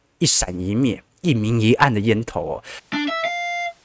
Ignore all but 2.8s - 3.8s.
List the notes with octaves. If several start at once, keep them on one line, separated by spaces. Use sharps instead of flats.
D4
E5
F5